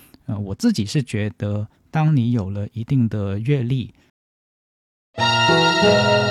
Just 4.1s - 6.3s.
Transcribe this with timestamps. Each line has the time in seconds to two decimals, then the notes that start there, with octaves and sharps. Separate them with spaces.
5.18 A#2 E5 A#5 F6
5.48 E3 F#4 A4
5.81 G#2 B2 G#3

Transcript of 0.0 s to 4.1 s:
呃，我自己是觉得，当你有了一定的阅历，